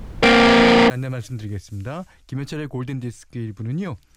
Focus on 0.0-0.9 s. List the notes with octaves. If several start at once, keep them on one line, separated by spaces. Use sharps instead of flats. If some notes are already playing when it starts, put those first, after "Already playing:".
A#3 C4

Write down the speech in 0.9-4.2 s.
안내 말씀드리겠습니다. 김현철의 골든 디스크 1부는요.